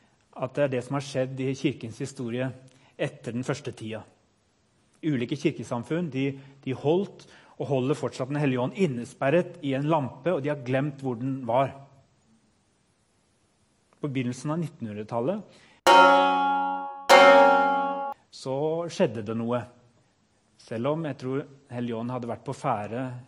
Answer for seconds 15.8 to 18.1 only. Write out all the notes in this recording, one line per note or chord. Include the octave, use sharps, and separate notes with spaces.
F#3 C#4
F#3 A#3 C4 C#4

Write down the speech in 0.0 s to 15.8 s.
at det er det som har skjedd i kirkens historie etter den første tida. Ulike kirkesamfunn de, de holdt og holder fortsatt Den hellige ånd innesperret i en lampe, og de har glemt hvor den var. På begynnelsen av 1900-tallet